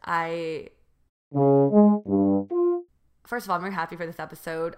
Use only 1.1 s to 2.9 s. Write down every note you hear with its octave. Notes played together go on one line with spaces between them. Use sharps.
C#3
G#3
G2
F4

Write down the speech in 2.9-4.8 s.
first of all, I'm very happy for this episode.